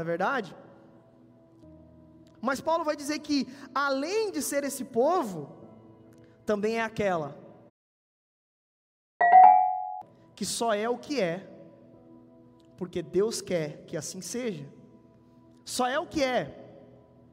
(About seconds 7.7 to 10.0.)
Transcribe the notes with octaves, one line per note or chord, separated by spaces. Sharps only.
F5
F#5
G#5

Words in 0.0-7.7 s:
é verdade? Mas Paulo vai dizer que, além de ser esse povo, também é aquela